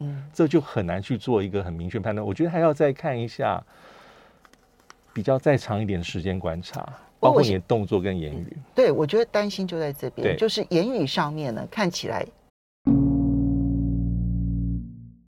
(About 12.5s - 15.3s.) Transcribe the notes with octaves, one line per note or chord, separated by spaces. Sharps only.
A#1 C#3 A#3 C#4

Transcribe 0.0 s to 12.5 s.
嗯，这就很难去做一个很明确判断。我觉得还要再看一下，比较再长一点的时间观察，包括你的动作跟言语。对，我觉得担心就在这边，就是言语上面呢，看起来。